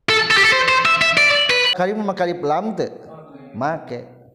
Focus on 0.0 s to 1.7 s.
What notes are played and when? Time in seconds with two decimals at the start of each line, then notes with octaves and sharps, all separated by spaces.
0.09 A4
0.31 A4
0.37 G4
0.45 A4
0.52 C5
0.69 C5
0.85 E5
1.02 E5
1.18 D5
1.50 B4